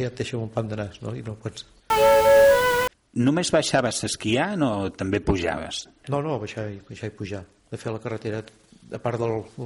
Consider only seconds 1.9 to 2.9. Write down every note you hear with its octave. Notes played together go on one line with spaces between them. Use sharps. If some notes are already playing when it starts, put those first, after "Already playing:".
Already playing: A4
C#5
C#5
B4